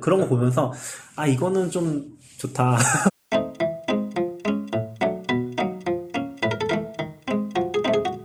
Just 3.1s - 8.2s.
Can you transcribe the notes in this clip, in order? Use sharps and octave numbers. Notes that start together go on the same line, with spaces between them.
A3 C4 D#4
E3
G#3 C4 D#4
F3
G#3 C#4
A2
F#3 A3 D4
B2 B4
F#3 A#3 D#4
F3
A#3 C#4
A2 B4
A#4
A4
E3 A3 A#4
D#3
G#3 C4
F3 F#4
G#4
A3 C4 D#4
G#4
F#4